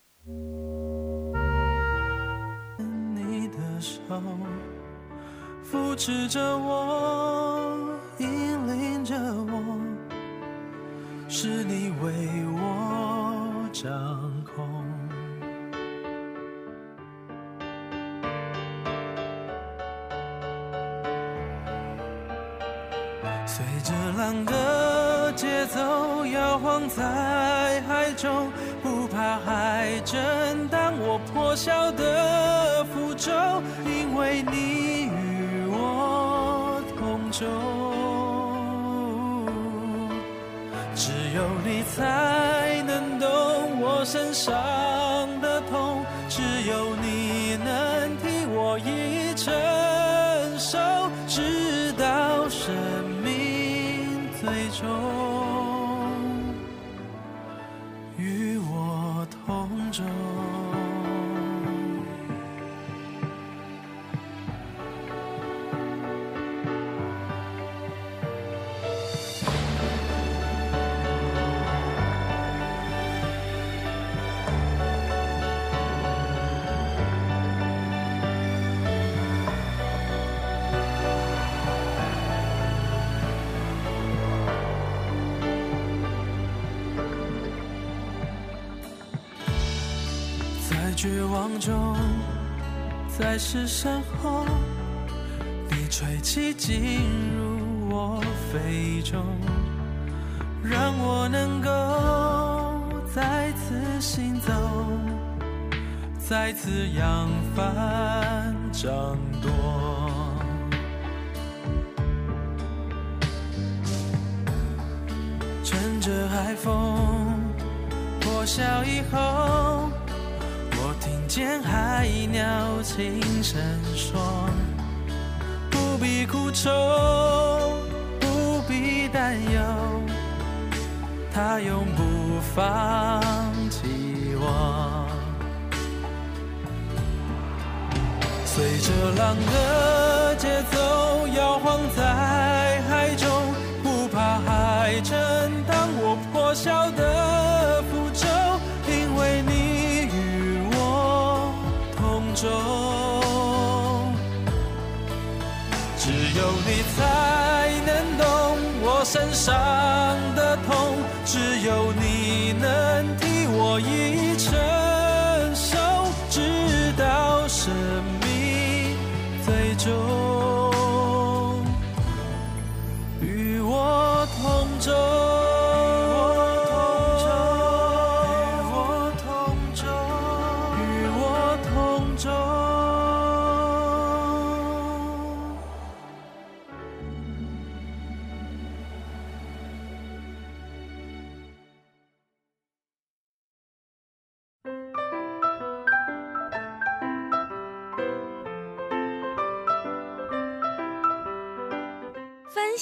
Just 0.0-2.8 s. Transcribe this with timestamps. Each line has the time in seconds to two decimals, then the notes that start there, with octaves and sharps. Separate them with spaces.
0.19 D#2
1.35 C#2 A#4
1.90 A2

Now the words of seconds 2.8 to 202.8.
你的手扶持着我引领着我是你为我掌控。随着浪的节奏摇晃在海中不怕海震荡我破晓的符咒，因为你与我同舟。只有你才能懂我身上的痛，只有你能替我一承受，直到生命最终同中，在失声后，你吹气进入我肺中，让我能够再次行走，再次扬帆掌舵。趁着海风破晓以后，见海鸟轻声说：不必苦愁，不必担忧，它永不放弃我。随着浪的节奏摇晃在海中，不怕海震荡我破晓的符咒，因为你中。只有你才能懂我身上的痛，只有你能替我一承受，直到生命最终与我同舟。